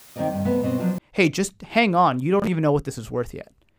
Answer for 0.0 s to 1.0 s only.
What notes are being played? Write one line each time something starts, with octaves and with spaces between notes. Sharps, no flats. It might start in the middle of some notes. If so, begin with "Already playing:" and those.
D#3 A#3 C4 A#4 D5 D#5
G2
C3 A3 B3 D#5
B2 C4 D#5
F3 F#3 D4 F4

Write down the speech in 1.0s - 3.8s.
Hey, just hang on. You don't even know what this is worth yet.